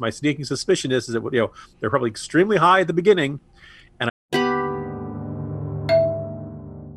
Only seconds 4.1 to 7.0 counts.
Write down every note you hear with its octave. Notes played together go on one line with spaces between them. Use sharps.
D#2 G#2 D3 B3 G4 B5
E5